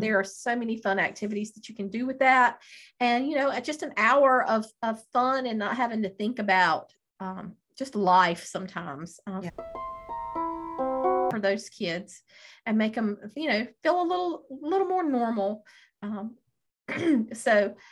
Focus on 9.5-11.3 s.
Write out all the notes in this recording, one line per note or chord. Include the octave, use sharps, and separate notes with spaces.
E5
C6
A#5
E4
C4
F#4